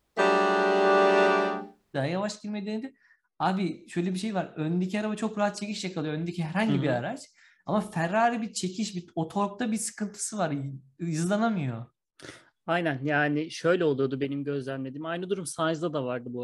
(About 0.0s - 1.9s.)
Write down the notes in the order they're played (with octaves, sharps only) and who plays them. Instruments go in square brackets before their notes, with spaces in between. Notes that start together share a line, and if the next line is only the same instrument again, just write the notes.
[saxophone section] F#3 G3 A3 D4 G4 G#4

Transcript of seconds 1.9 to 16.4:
daha yavaş girme denedi. Abi şöyle bir şey var. Öndeki araba çok rahat çekiş yakalıyor. Öndeki herhangi Hı-hı. bir araç. Ama Ferrari bir çekiş, bir o torkta bir sıkıntısı var. Hızlanamıyor. Aynen yani şöyle oluyordu benim gözlemlediğim. Aynı durum Sainz'da da vardı bu